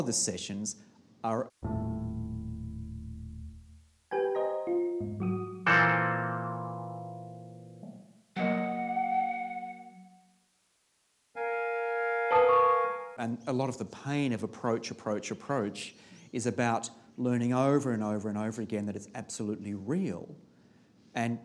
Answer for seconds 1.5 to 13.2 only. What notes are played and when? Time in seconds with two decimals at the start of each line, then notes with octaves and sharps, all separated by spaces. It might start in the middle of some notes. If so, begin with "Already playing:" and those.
1.63 D#1 A2
4.11 G4 B4 G5 G#5
4.35 C5 D#5 A#5
4.67 F4
5.01 G#2
5.20 F#3 F#4 D#6
5.66 A#2 E3 A#3 C4 A4
8.36 F#3 A#3 D#5 F#5
11.36 A#4 F5 G#5
12.31 B4 A5 D#6
12.49 C#6